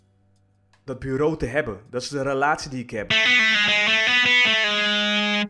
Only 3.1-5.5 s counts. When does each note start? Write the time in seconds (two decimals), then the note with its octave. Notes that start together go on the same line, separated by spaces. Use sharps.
3.11 A3
3.25 B3
3.39 A3
3.55 G#3
3.68 G#3
3.88 A3
4.07 B3
4.26 B3
4.45 A3
4.64 G#3